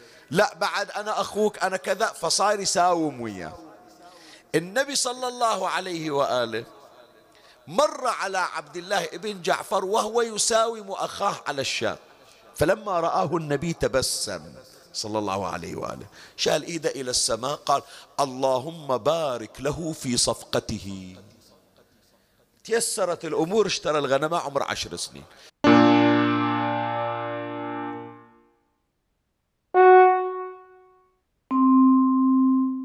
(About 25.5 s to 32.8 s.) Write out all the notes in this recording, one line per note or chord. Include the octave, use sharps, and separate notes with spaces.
A#2 D4
F#4
C4